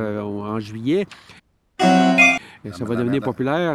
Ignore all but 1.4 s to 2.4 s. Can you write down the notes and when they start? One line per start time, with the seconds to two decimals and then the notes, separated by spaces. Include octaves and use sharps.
1.80 F#3 C4 E4 F#4
2.18 F5 C#6 D6 D#7